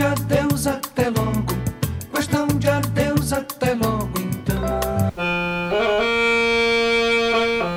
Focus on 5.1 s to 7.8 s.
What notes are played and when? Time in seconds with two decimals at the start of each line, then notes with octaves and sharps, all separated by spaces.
5.18 F3
5.71 G#3
5.80 A#3
5.86 G#3
5.99 A#3
7.34 A#3
7.61 F3